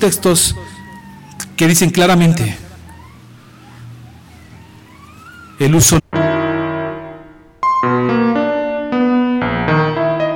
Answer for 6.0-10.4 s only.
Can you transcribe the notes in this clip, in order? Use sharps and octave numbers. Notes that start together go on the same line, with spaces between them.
F#2 D#3 E4
C6
B2
A#3
D4
B3
A#1
D#3
E4
D#5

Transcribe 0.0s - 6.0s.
textos que dicen claramente el uso